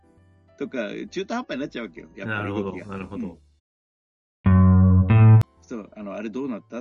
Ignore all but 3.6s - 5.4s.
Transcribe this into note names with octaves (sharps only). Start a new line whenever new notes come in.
F#2
A2